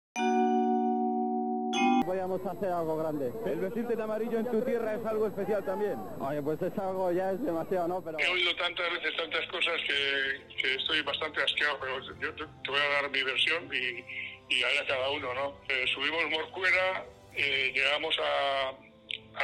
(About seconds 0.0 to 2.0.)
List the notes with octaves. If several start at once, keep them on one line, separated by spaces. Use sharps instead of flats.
A#3 D4 F#4 F#5
G#3 B3 D4 F4 G5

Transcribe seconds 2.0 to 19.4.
podíamos hacer algo grande. El vestirte de amarillo en tu tierra es algo especial también. Oye, pues es algo ya es demasiado, ¿no? Pero... He oído tantas veces tantas cosas que, que estoy bastante asqueado, pero yo te, voy a dar mi versión y, y allá cada uno, ¿no? Eh, subimos Morcuera, eh, llegamos a, a